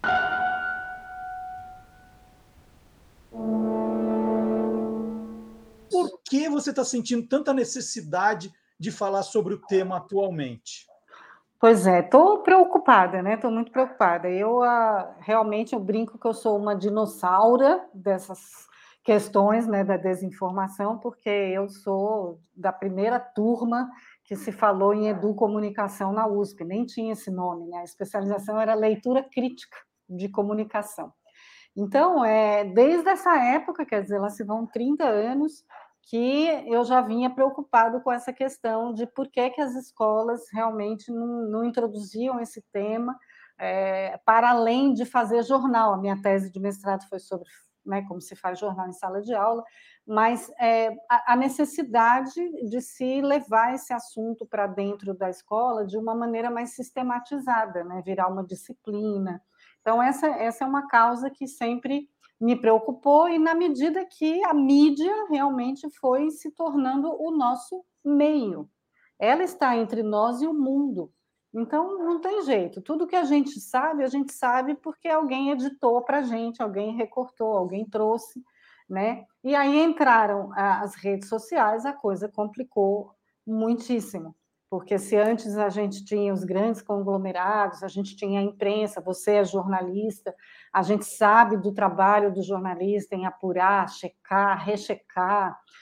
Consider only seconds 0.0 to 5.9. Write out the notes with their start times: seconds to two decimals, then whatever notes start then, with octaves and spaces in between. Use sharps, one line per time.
0.04 F#5 F6 F#6
3.34 D#2 A#2 A3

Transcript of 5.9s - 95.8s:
Por que você está sentindo tanta necessidade de falar sobre o tema atualmente? Pois é, estou preocupada, né? Estou muito preocupada. Eu uh, realmente eu brinco que eu sou uma dinossauro dessas questões, né, da desinformação, porque eu sou da primeira turma que se falou em educomunicação na USP, nem tinha esse nome, né? A especialização era leitura crítica de comunicação. Então, é, desde essa época, quer dizer, lá se vão 30 anos, que eu já vinha preocupado com essa questão de por que, que as escolas realmente não, não introduziam esse tema, é, para além de fazer jornal. A minha tese de mestrado foi sobre né, como se faz jornal em sala de aula, mas é, a, a necessidade de se levar esse assunto para dentro da escola de uma maneira mais sistematizada, né, virar uma disciplina. Então, essa, essa é uma causa que sempre me preocupou, e na medida que a mídia realmente foi se tornando o nosso meio. Ela está entre nós e o mundo. Então, não tem jeito. Tudo que a gente sabe, a gente sabe porque alguém editou para a gente, alguém recortou, alguém trouxe, né? E aí entraram as redes sociais, a coisa complicou muitíssimo. Porque se antes a gente tinha os grandes conglomerados, a gente tinha a imprensa, você é jornalista, a gente sabe do trabalho do jornalista em apurar, checar, rechecar,